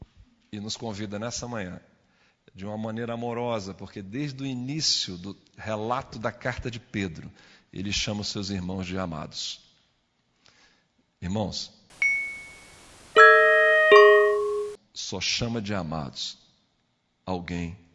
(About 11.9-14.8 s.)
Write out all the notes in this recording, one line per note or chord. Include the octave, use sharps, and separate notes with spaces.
C#7
A4 D#5 E6 G#6
G#4 C#6